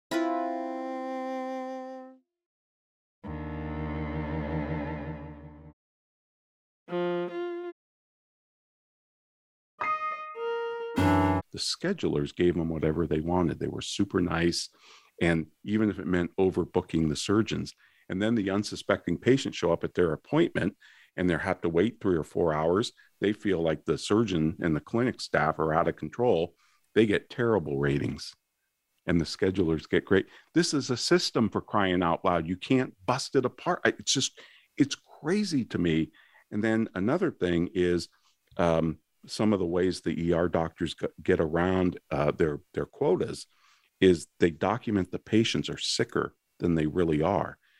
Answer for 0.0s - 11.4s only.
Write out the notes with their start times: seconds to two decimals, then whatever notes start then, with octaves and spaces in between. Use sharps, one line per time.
0.11 C4 E4 F4 B4
3.24 D#2 D3
6.89 F3
7.31 F4
9.81 D#5 D#6 C7
10.38 A#4
10.97 F#2 E3 D4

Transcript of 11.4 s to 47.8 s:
The schedulers gave them whatever they wanted. They were super nice. And even if it meant overbooking the surgeons, and then the unsuspecting patients show up at their appointment and they have to wait three or four hours, they feel like the surgeon and the clinic staff are out of control. They get terrible ratings and the schedulers get great. This is a system for crying out loud. You can't bust it apart. It's just, it's crazy to me and then another thing is um, some of the ways the ER doctors get around uh, their their quotas is they document the patients are sicker than they really are,